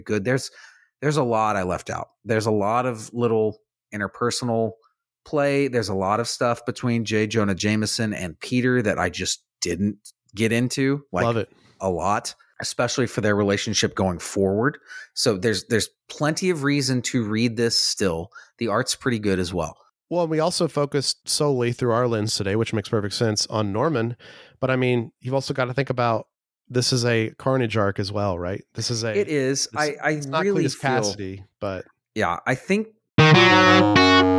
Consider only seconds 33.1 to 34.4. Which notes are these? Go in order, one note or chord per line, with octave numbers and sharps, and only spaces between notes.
D#3
A#2 F#3
G#2
G#2
F#2 F#4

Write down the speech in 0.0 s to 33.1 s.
good. There's there's a lot I left out. There's a lot of little interpersonal play. There's a lot of stuff between J. Jonah Jameson and Peter that I just didn't get into. Like Love it. A lot, especially for their relationship going forward. So there's there's plenty of reason to read this still. The art's pretty good as well. Well, we also focused solely through our lens today, which makes perfect sense on Norman. But I mean, you've also got to think about this is a Carnage arc as well, right? This is a. It is. I I it's really feel, Kasady, but yeah, I think